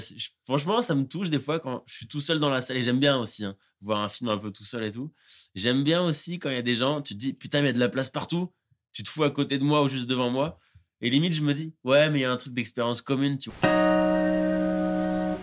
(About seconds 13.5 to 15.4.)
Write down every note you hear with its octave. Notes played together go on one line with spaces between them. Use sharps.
F#3 D#4